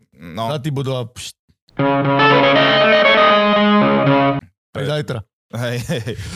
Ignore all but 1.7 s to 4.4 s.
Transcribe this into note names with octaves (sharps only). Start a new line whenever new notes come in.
C#3
C#3
A4
C#3 B4
C#5
A3 D#5
A3
D#5
A3 C#5
D#5
G#3
G#3
C#3
C#3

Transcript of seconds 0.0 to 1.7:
No. Za budú a pšt,